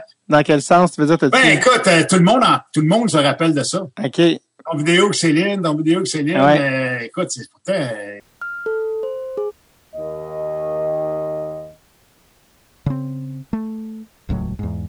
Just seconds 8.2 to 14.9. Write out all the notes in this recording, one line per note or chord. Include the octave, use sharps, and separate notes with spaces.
F6
A4
C5
G#4
D#2 D#3 D#5
C#3 C4
A3
D#1 C#2 A2 F#3
E2 G#2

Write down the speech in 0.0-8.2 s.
dans quel sens tu veux dire, t'as Ben, écoute, euh, tout le monde en- tout le monde se rappelle de ça. OK. Ton vidéo que Céline, ton vidéo que Céline, Ouais. euh, écoute, c'est pourtant,